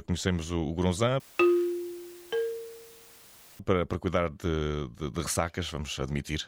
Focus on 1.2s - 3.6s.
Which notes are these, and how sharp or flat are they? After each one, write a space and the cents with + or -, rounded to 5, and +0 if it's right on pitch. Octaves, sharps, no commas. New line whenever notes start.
F4 +0
A#4 -25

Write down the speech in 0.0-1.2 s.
conhecemos o, o Gronzan